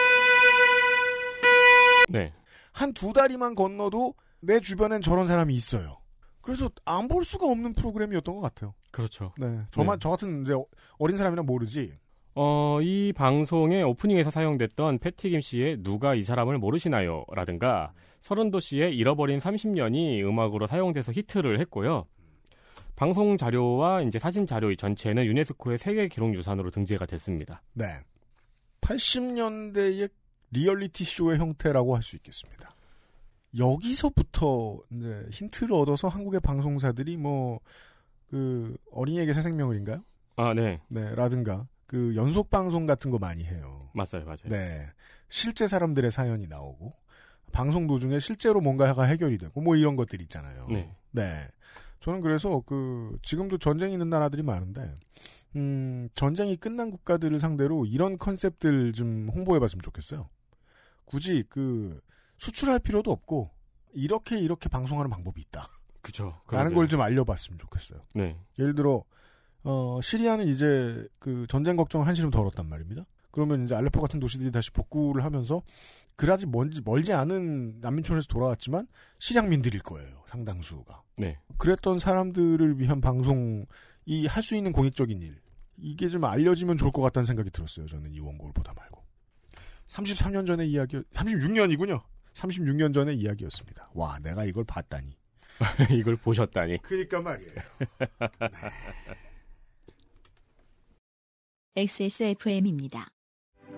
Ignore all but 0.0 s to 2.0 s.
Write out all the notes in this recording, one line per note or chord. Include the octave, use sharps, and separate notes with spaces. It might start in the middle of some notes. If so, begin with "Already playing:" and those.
Already playing: B4
B4